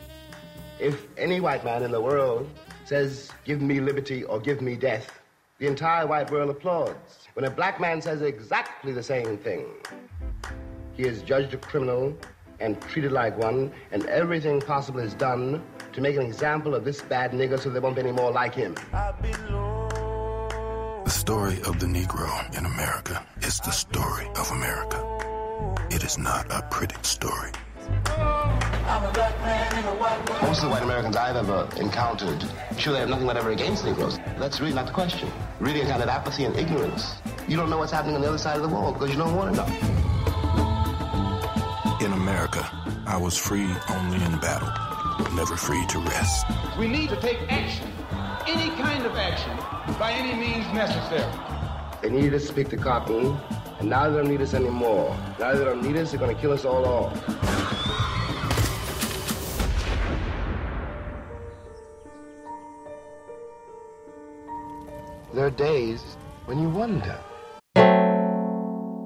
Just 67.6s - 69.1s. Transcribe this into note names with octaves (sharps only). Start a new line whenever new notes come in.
F#3 A3 C4